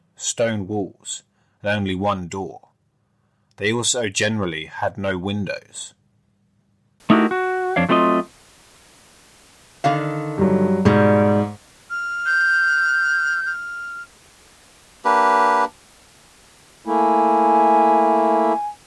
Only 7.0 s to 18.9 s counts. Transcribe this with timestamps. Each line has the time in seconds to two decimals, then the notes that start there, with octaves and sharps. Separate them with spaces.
7.10 A3 D#4 E4 F#4 G4 A#4
7.31 F#4
7.76 F2 D4 C#5 F5
7.89 F#3 A3 C4 F4 D5 D#5
9.84 D3 D#3 F5
10.38 G2 F#3
10.85 G#2 B2 G3
11.90 F6
12.26 G6
13.46 F6
15.05 A#3 D4 G4 B4
16.85 A3 A#3 E4 G#5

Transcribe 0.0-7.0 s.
stone walls, and only one door. They also generally had no windows.